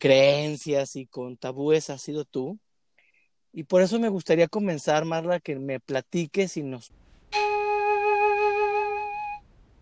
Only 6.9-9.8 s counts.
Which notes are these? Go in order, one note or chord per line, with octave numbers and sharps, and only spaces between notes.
G#4 G#5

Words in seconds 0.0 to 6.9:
creencias y con tabúes, ha sido tú. Y por eso me gustaría comenzar, Marla, que me platiques y nos